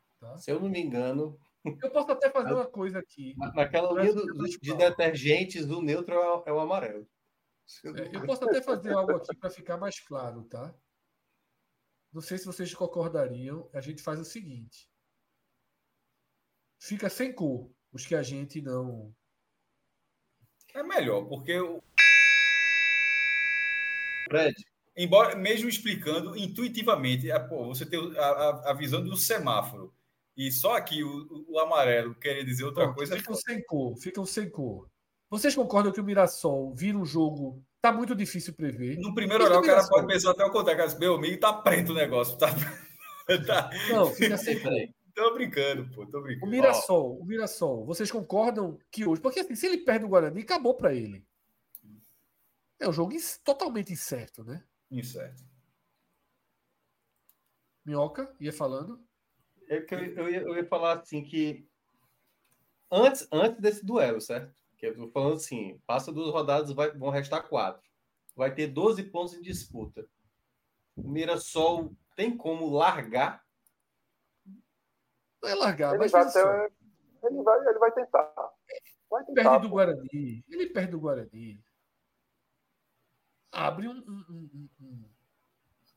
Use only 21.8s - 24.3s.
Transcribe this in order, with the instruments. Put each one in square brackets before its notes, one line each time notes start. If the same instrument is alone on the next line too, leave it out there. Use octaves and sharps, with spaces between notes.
[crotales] G#6 B6 C#7 D7 E7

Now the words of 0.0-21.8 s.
Tá? Se eu não me engano. Eu posso até fazer uma coisa aqui. Naquela linha do, de detergentes, o neutro é o, é o amarelo. É, eu posso até fazer algo aqui para ficar mais claro, tá? Não sei se vocês concordariam. A gente faz o seguinte: fica sem cor os que a gente não. É melhor, porque o.